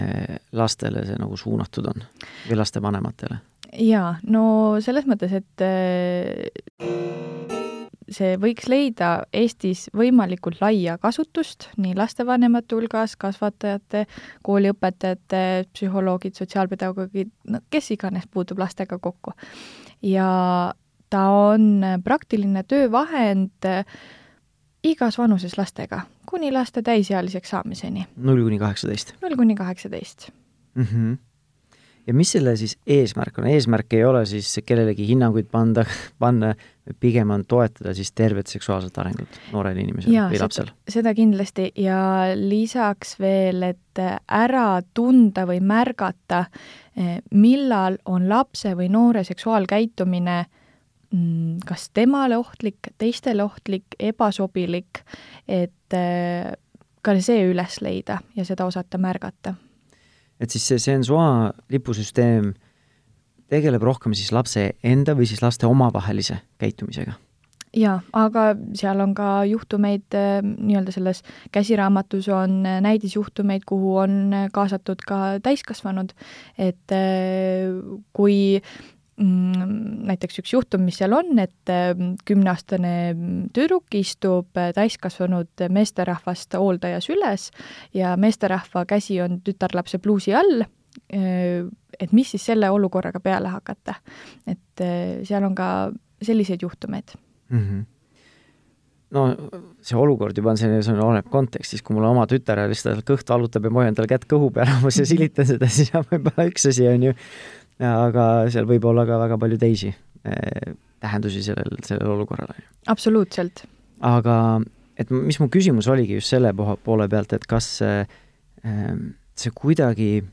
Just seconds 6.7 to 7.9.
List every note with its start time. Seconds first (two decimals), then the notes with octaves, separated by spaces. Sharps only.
6.80 A#1 D#2 A#2 F4
7.16 B3
7.49 A#3 D#4 G4 A4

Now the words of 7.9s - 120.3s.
see võiks leida Eestis võimalikult laia kasutust nii lastevanemate hulgas, kasvatajate, kooliõpetajate, psühholoogid, sotsiaalpedagoogid, no kes iganes puutub lastega kokku. ja ta on praktiline töövahend igas vanuses lastega, kuni laste täisealiseks saamiseni. null kuni kaheksateist? null kuni kaheksateist. Mhm. Ja mis selle siis eesmärk on, eesmärk ei ole siis kellelegi hinnanguid panda, panna, pigem on toetada siis tervet seksuaalset arengut noorel inimesel ja, või lapsel? seda kindlasti. Ja lisaks veel, et ära tunda või märgata, eh, millal on lapse või noore seksuaalkäitumine mm, kas temale ohtlik, teistele ohtlik, ebasobilik, et eh, ka see üles leida ja seda osata märgata et siis see sensua lipusüsteem tegeleb rohkem siis lapse enda või siis laste omavahelise käitumisega? jaa, aga seal on ka juhtumeid, äh, nii-öelda selles käsiraamatus on äh, näidisjuhtumeid, kuhu on äh, kaasatud ka täiskasvanud, et kui näiteks üks juhtum, mis seal on, et mm, kümneaastane tüdruk istub täiskasvanud meesterahvast hooldaja süles ja meesterahva käsi on tütarlapse pluusi all, et mis siis selle olukorraga peale hakata. et seal on ka selliseid juhtumeid mm. -hmm no see olukord juba on selline, see oleneb kontekstis, kui mul oma tütar lihtsalt kõht valutab ja ma hoian tal kätt kõhu peal ja silitan seda, siis on võib-olla üks asi, on ju, aga seal võib olla ka väga palju teisi eh, tähendusi sellel, sellel olukorral. absoluutselt. aga et mis mu küsimus oligi just selle poole pealt, et kas see, ehm, see kuidagi